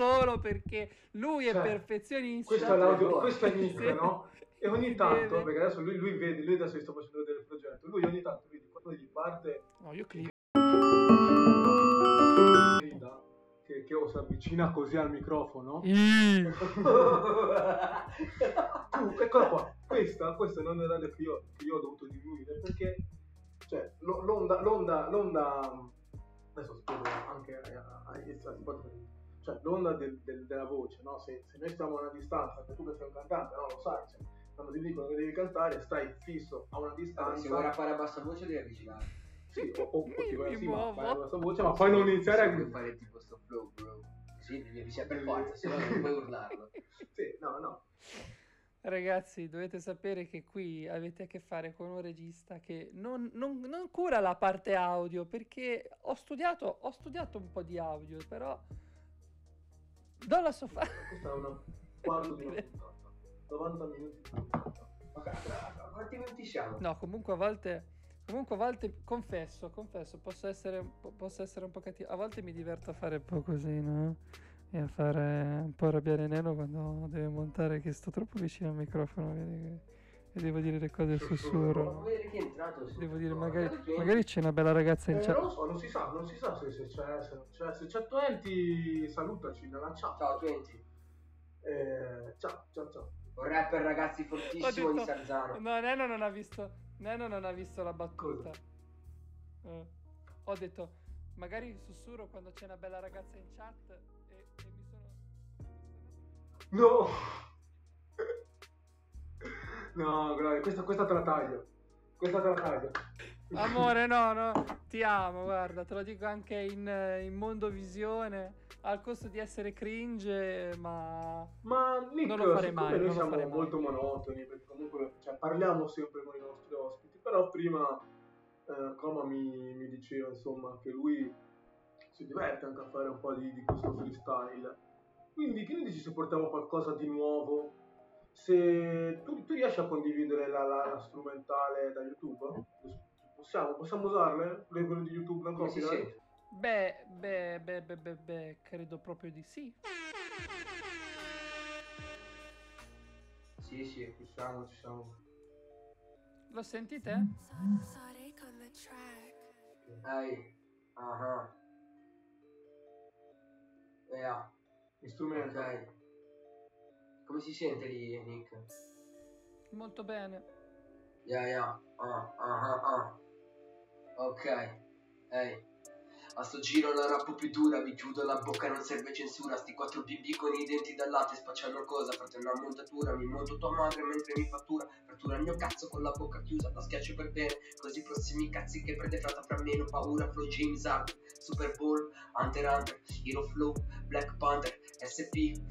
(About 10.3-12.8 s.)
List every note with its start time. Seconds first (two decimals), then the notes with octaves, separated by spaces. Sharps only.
10.55 C#4 E6
10.73 G4
10.82 D6
10.92 G4
11.09 A3 C#6
11.28 D4
11.37 D6
11.46 A3
11.65 B3 D6
11.78 D6
11.83 B3
11.92 D6
12.00 F#4 E6
12.18 D4 D6
12.30 D6
12.37 G3 E6
12.47 E6
12.54 G3 F#6